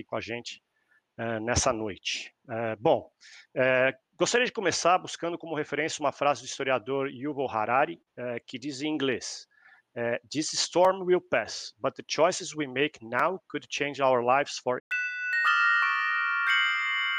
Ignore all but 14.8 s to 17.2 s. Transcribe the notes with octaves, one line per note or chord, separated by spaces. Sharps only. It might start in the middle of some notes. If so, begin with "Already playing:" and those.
F#6 B6 E7
A#6
D6 D#6 F6 A6 E7 G7
C#6 D7
G6 C7 C#7 F#7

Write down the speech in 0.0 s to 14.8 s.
com a gente é, nessa noite. É, bom, gostaria de começar buscando como referência uma frase do historiador Yuval Harari, que diz em inglês: This storm will pass, but the choices we make now could change our lives for